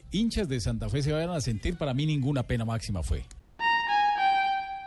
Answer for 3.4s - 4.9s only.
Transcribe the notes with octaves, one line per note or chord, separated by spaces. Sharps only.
A#5
G#5
G5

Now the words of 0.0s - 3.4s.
hinchas de Santa Fe se vayan a sentir, para mí ninguna pena máxima fue.